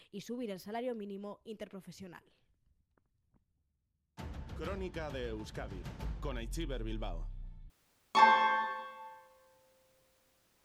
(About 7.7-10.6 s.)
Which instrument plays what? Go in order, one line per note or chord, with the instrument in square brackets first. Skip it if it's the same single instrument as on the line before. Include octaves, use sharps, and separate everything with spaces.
[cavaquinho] C5 A5 C#6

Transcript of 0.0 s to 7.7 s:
y subir el salario mínimo interprofesional. Crónica de Euskadi con Aichiber Bilbao.